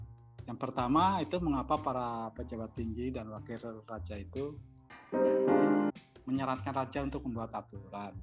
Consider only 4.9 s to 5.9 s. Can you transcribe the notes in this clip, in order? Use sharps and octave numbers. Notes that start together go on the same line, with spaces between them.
G3 C4 D#4
D#3 G#3 D4 F4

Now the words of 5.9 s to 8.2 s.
menyarankan raja untuk membuat aturan.